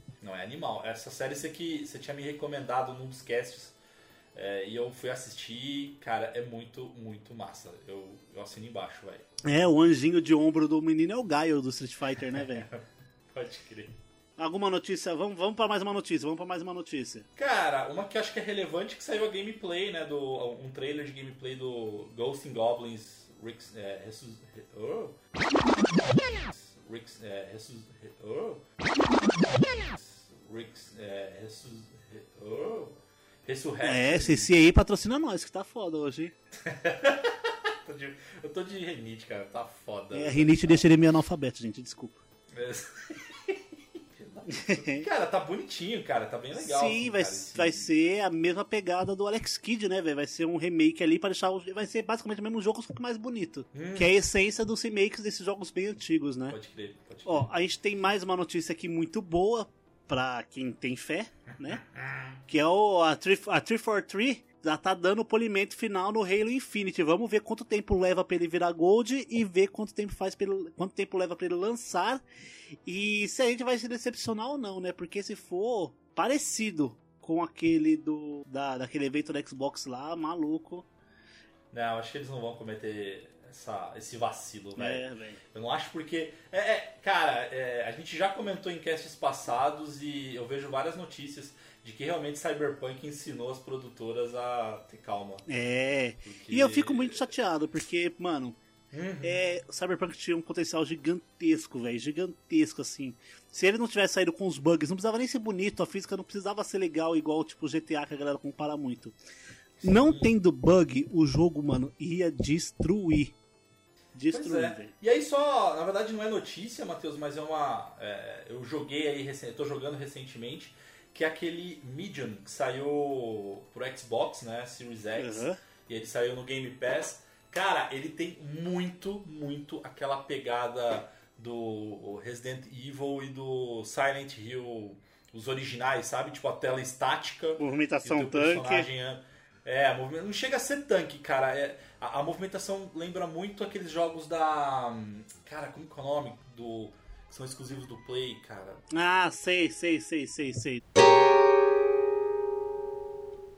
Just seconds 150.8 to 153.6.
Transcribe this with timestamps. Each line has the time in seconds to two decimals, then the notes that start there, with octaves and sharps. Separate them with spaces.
150.96 G4 G#4 A#4 C#5